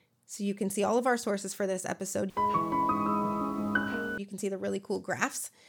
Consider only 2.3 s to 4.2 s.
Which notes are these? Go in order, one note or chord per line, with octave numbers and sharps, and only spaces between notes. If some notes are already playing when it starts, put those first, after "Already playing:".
G#3 B5
E3 C#6
C#4 B5
G#2 D#6
G#3 E6
E3
C#4
G#2
C#4 F#6
A#3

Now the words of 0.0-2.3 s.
So you can see all of our sources for this episode.